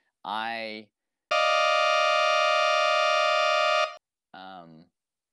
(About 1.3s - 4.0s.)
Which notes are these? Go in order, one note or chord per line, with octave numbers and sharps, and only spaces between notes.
D5 D#5 F5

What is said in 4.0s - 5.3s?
um,